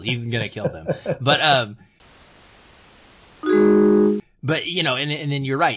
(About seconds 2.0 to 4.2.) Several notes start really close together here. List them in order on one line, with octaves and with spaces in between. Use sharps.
D#4 F#4 G#4 G#3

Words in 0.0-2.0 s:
He's gonna kill them. But um,